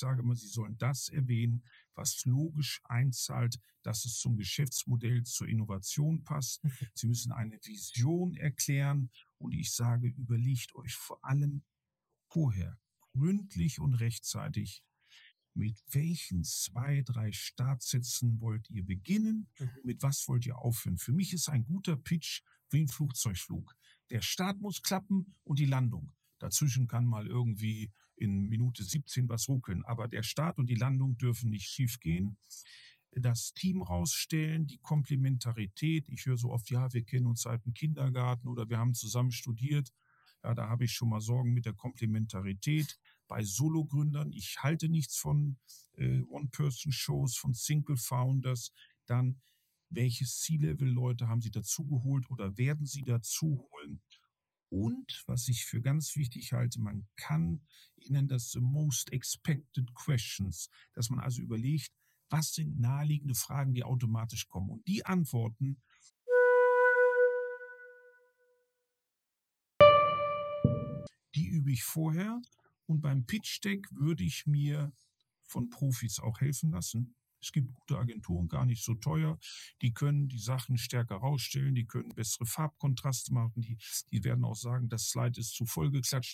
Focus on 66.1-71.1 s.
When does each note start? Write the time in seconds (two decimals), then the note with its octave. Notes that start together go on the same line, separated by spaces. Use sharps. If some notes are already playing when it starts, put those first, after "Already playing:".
66.29 B4
69.81 D5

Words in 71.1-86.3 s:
die übe ich vorher. Und beim Pitch Deck würde ich mir von Profis auch helfen lassen. Es gibt gute Agenturen, gar nicht so teuer. Die können die Sachen stärker rausstellen, die können bessere Farbkontraste machen, die, die werden auch sagen, das Slide ist zu voll geklatscht,